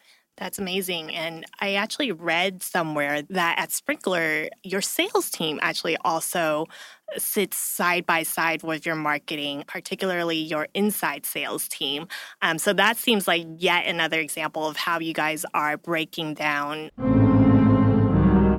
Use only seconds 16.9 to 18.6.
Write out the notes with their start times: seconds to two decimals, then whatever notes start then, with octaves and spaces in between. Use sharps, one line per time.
17.02 A1 G#2 C#3 F3 A3 C4
18.09 C2 G#2 D#3 F#3 G3